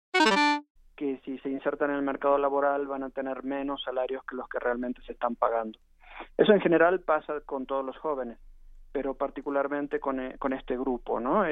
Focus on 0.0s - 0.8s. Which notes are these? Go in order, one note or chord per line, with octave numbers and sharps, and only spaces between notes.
F#4
D#4
A3
G3
D4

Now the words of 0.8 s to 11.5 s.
que si se insertan en el mercado laboral van a tener menos salarios que los que realmente se están pagando. Eso en general pasa con todos los jóvenes, pero particularmente con, eh, con este grupo, ¿no?